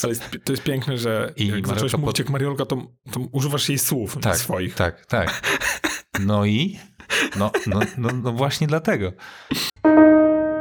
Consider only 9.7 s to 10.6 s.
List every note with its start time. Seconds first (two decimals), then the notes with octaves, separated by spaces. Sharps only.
9.85 D#4
9.97 D#4